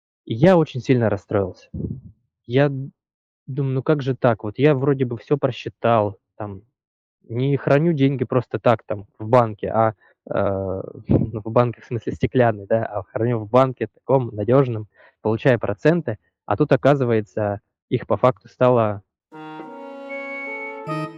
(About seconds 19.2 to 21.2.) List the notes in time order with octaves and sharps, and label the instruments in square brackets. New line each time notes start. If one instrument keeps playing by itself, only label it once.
[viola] D#3 [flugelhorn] A#4
[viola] B3 C#4
[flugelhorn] C#5 [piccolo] C#7
[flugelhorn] A4
[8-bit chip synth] D#3 D#4 [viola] E4 [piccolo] D#5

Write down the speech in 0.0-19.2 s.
И я очень сильно расстроился. Я думаю, ну как же так? Вот я вроде бы все просчитал, там не храню деньги просто так там в банке, а э, ну, в банке в смысле стеклянный, да, а храню в банке таком надежном, получая проценты, а тут оказывается их по факту стало